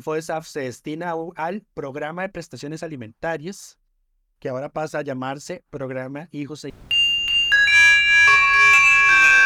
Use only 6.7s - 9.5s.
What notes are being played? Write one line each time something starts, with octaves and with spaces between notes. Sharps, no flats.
F7
F7
G#6
D7
C#6
D7
E7
G6
D#7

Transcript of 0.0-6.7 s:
FODESAF se destina al programa de prestaciones alimentarias, que ahora pasa a llamarse Programa Hijos e